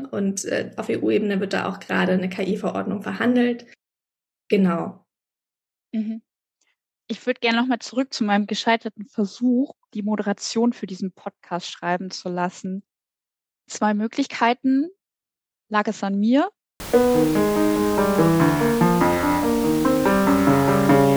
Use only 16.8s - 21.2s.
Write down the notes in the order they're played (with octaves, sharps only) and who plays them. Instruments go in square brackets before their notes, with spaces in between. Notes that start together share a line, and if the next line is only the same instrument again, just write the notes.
[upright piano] B3
D#3
G#3
D#4
G#3
G3
E3
D2
A#3
F3
F2
D4
A#3
D#3
C4
G3
F#2
C#3
G3
C#3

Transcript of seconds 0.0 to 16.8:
Und äh, auf EU-Ebene wird da auch gerade eine KI-Verordnung verhandelt. Genau. Mhm. Ich würde gerne nochmal zurück zu meinem gescheiterten Versuch, die Moderation für diesen Podcast schreiben zu lassen. Zwei Möglichkeiten. Lag es an mir